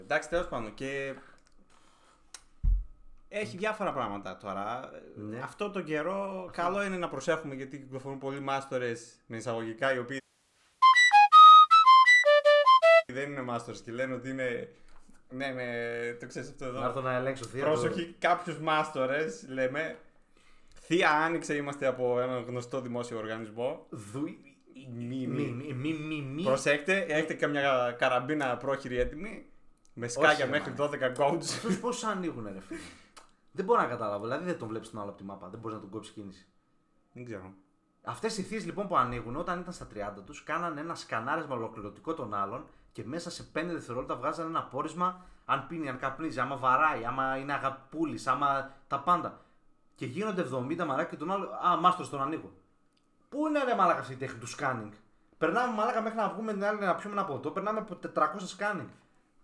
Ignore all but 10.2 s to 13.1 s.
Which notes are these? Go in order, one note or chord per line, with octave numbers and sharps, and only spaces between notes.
C6
B6
G#5
D#6
E6
C6
B6
D5
D5
C6
E5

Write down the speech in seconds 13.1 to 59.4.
δεν είναι μάστορες και λένε ότι είναι. Ναι, με... το ξέρεις αυτό εδώ. Να έρθω να ελέγξω θεία. Προσοχή, κάποιους μάστορες λέμε. Θεία Άνοιξε είμαστε από έναν γνωστό δημόσιο οργανισμό. Δου... Μη, Μη, μη. μη, μη, μη, μη. Προσέχτε, έχετε καμιά καραμπίνα πρόχειρη έτοιμη. Με σκάκια ρε, μέχρι μάνα. 12 gouge. Αυτούς πώς ανοίγουν, ρε φίλε; δεν μπορώ να καταλάβω. Δηλαδή δεν τον βλέπεις τον άλλο από τη μάπα. Δεν μπορείς να τον κόψεις κίνηση. Δεν ξέρω. Αυτές οι θείε λοιπόν που ανοίγουν όταν ήταν στα 30 τους, κάνανε ένα σκανάρισμα ολοκληρωτικό των άλλων και μέσα σε 5 δευτερόλεπτα βγάζανε ένα πόρισμα αν πίνει, αν καπνίζει, άμα βαράει, άμα είναι αγαπούλης, άμα τα πάντα. Και γίνονται 70 μαλάκα και τον άλλο. Α, μάστρο τον ανοίγω. Πού είναι ρε μαλάκα αυτή η τέχνη του σκάνινγκ. Περνάμε μαλάκα μέχρι να βγούμε την άλλη να πιούμε ένα ποτό, περνάμε από 400 σκάνινγκ.